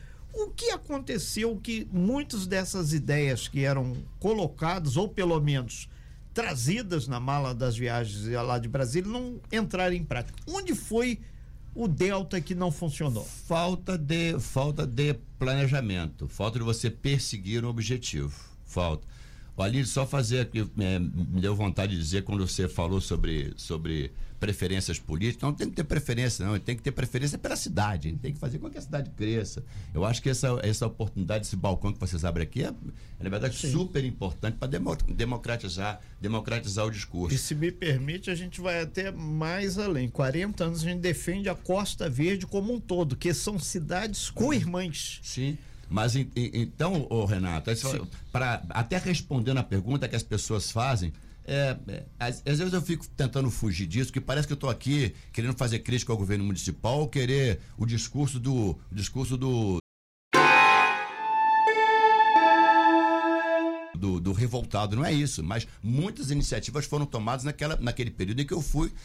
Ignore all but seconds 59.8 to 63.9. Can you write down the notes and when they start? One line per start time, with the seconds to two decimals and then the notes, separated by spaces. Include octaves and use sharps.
60.34 G4 A4 C5 F#5 G#5 A#5 D#6
61.16 A5
61.67 A4
62.36 E4